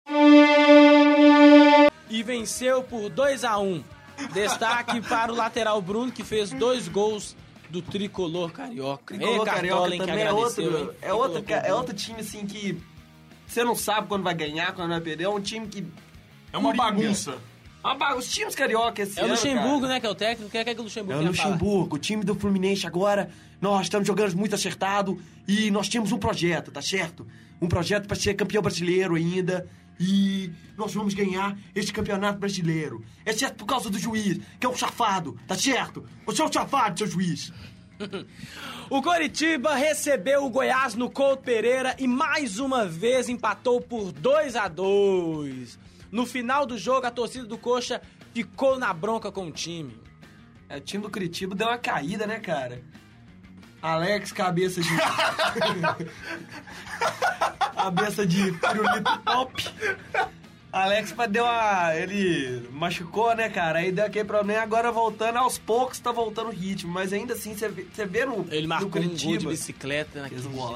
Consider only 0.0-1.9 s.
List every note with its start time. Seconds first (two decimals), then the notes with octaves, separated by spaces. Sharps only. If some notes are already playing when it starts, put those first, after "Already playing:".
0.12 D4
1.13 D4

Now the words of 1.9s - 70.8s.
e venceu por 2 a 1 Destaque para o lateral Bruno, que fez dois gols do tricolor carioca. Tricolor Ei, Carioca Cartola, também é outro, hein? é, outro, é outro time assim que você não sabe quando vai ganhar, quando vai perder. É um time que. É uma Coringa. bagunça. Ah, Os times carioca esse É o ano. Luxemburgo, cara. né, que é o técnico. O que é que o Luxemburgo É o falar? Luxemburgo, o time do Fluminense agora, nós estamos jogando muito acertado e nós temos um projeto, tá certo? Um projeto para ser campeão brasileiro ainda e nós vamos ganhar este campeonato brasileiro. Exceto por causa do juiz, que é um chafado, tá certo? Você é um chafado, seu juiz. O Coritiba recebeu o Goiás no Couto Pereira e mais uma vez empatou por 2 a 2 No final do jogo, a torcida do Coxa ficou na bronca com o time. É, o time do Curitiba deu uma caída, né, cara? Alex, cabeça de. cabeça de pirulito top. Alex deu uma. Ele machucou, né, cara? Aí deu aquele problema. Agora voltando, aos poucos tá voltando o ritmo. Mas ainda assim, você vê, você vê no, Ele marcou no um gol de bicicleta naquele um.